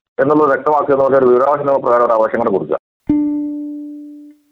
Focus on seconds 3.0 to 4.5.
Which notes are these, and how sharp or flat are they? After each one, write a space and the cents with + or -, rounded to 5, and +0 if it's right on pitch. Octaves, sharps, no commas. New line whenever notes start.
D4 +5